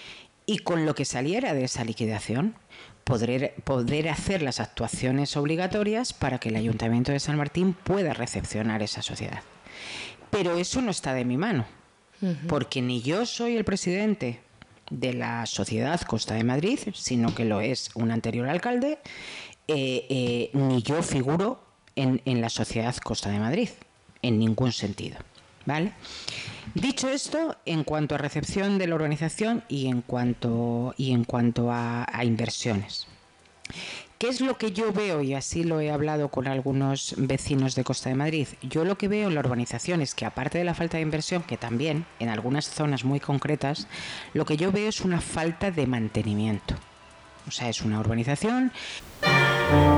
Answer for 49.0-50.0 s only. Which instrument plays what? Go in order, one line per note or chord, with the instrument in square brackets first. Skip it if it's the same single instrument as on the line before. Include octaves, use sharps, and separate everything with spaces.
[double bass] C#3 [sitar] F3 A#4 D5
[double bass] F2 D3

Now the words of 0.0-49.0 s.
y con lo que saliera de esa liquidación poder, poder hacer las actuaciones obligatorias para que el Ayuntamiento de San Martín pueda recepcionar esa sociedad. Pero eso no está de mi mano, porque ni yo soy el presidente de la sociedad Costa de Madrid, sino que lo es un anterior alcalde, eh, eh, ni yo figuro en, en la sociedad Costa de Madrid en ningún sentido. ¿Vale? Dicho esto, en cuanto a recepción de la organización y en cuanto, y en cuanto a, inversiones. ¿Qué es lo que yo veo? Y así lo he hablado con algunos vecinos de Costa de Madrid. Yo lo que veo en la urbanización es que aparte de la falta de inversión, que también en algunas zonas muy concretas, lo que yo veo es una falta de mantenimiento. O sea, es una urbanización